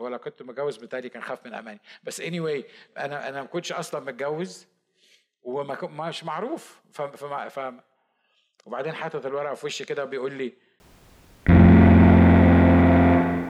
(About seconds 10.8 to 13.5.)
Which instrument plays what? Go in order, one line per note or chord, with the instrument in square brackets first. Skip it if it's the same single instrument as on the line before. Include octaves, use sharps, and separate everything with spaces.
[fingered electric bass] F2 A2